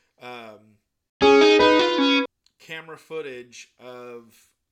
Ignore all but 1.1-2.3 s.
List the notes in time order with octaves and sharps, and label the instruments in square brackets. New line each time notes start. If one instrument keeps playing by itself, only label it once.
[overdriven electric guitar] C#4 [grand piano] G#4
[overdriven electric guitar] D#4
[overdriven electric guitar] D#4 [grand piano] B4
[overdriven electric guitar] F4
C#4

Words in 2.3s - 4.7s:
camera footage of